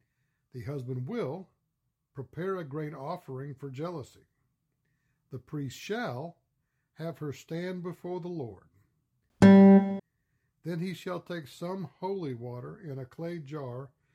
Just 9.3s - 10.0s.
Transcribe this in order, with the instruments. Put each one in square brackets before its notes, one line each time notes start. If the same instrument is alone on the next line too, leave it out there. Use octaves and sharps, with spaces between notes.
[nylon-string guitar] G3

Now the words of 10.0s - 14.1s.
Then he shall take some holy water in a clay jar